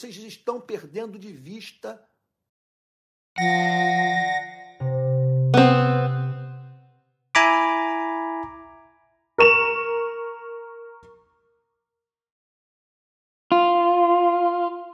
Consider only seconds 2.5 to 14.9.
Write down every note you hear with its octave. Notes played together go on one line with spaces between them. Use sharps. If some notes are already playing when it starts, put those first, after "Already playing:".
F3 D5 F#5 A#6
C3
B3 C4
E4 G#5 A#5 B5 D6
A#4 C#6 E7 F7
F4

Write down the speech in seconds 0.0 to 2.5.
Vocês estão perdendo de vista